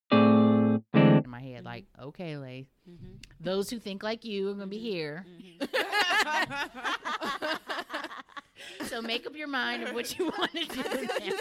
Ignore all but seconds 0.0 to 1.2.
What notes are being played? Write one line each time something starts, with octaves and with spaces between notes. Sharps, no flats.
A2 A3 C4 G#4 D5
D2 D3 E3 G#3 C4 D4